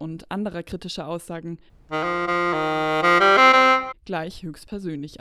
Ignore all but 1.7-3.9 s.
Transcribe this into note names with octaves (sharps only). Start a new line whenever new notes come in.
D#3
F3
F3
D#3
F3
G3
C4
C4